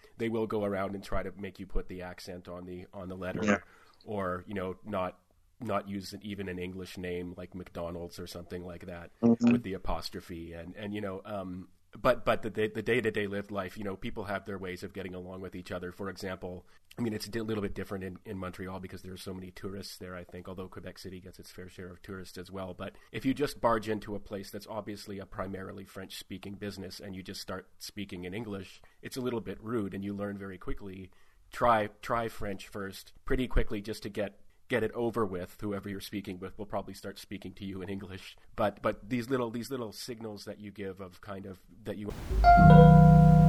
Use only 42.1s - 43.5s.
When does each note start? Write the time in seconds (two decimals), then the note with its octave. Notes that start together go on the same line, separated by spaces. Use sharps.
42.30 G#1
42.44 F5
42.57 F#2 D#3 F#3
42.70 B4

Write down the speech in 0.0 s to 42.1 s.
They will go around and try to make you put the accent on the on the letter, yeah. or you know, not not use an, even an English name like McDonald's or something like that mm-hmm. with the apostrophe, and and you know, um, but but the the day to day lived life, you know, people have their ways of getting along with each other. For example, I mean, it's a little bit different in, in Montreal because there are so many tourists there. I think, although Quebec City gets its fair share of tourists as well. But if you just barge into a place that's obviously a primarily French speaking business and you just start speaking in English, it's a little bit rude, and you learn very quickly. Try try French first, pretty quickly, just to get get it over with. Whoever you're speaking with will probably start speaking to you in English. But but these little these little signals that you give of kind of that you